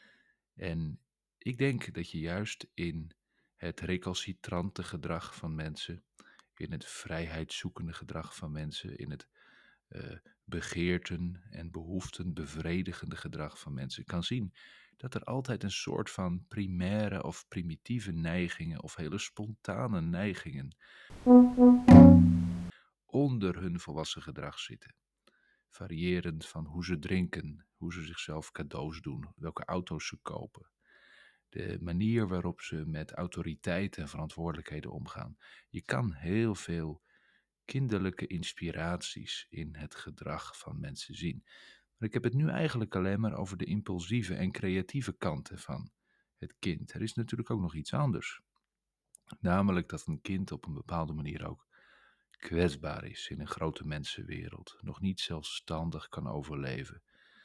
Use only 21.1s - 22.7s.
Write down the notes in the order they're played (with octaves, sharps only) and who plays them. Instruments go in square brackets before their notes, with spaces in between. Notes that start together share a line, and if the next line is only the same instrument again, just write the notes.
[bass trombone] B3
B3
[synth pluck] F#2 F3 B3 [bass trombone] C#4